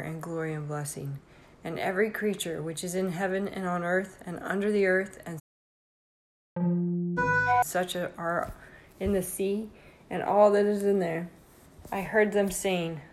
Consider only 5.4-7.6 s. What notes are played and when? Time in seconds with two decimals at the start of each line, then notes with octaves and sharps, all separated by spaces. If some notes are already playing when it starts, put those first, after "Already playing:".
6.56 F3
7.17 G#1 B4
7.47 F#5